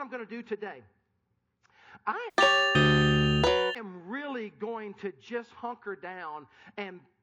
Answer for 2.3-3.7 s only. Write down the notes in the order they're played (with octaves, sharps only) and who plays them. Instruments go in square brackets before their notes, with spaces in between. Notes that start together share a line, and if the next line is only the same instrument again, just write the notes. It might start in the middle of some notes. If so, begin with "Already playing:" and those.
[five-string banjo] G4 C#5 [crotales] A6 F7
[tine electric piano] D2 D#6 G6 [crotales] A6 G7
[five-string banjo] F#3 B4